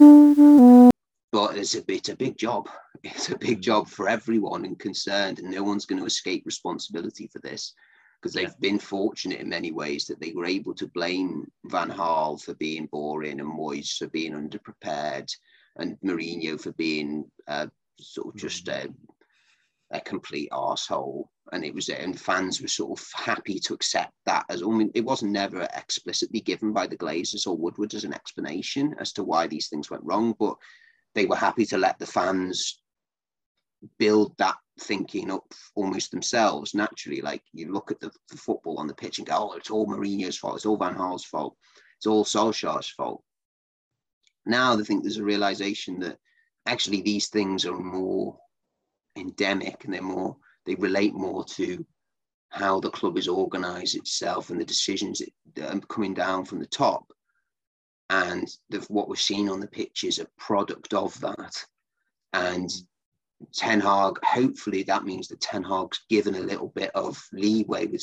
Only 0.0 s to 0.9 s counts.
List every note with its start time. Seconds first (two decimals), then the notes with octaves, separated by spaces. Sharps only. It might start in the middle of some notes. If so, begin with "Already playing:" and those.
Already playing: D4
0.36 D4
0.59 B3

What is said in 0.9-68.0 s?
But it's a it's a big job. It's a big mm. job for everyone and concerned, and no one's going to escape responsibility for this because they've yeah. been fortunate in many ways that they were able to blame Van Gaal for being boring and Moyes for being underprepared and Mourinho for being uh, sort of just mm. a, a complete asshole and it was it, and fans were sort of happy to accept that as I mean it wasn't never explicitly given by the Glazers or Woodward as an explanation as to why these things went wrong, but they were happy to let the fans build that thinking up almost themselves naturally. Like you look at the, the football on the pitch and go, oh, it's all Mourinho's fault, it's all Van Gaal's fault, it's all Solskjaer's fault. Now I think there's a realization that actually these things are more endemic and they're more they relate more to how the club is organized itself and the decisions that are coming down from the top. And the, what we're seeing on the pitch is a product of that. And Ten Hag, hopefully that means that Ten Hag's given a little bit of leeway with